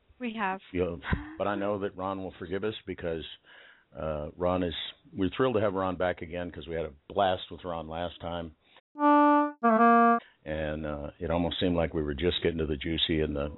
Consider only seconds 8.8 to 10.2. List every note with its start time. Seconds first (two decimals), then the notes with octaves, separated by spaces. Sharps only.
8.98 D4
9.63 A#3
9.71 A3
9.78 A#3